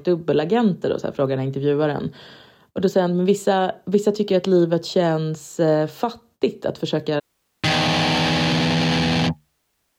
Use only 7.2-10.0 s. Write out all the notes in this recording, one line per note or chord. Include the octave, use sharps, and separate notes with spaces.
E2 D#3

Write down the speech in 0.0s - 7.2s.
dubbelagenter och så här frågar den här intervjuaren. Och då säger han, men vissa, vissa tycker att livet känns eh, fattigt att försöka